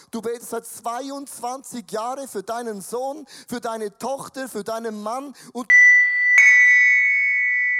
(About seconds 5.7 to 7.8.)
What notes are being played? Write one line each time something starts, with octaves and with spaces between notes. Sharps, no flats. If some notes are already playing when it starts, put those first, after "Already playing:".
Already playing: B6
C#7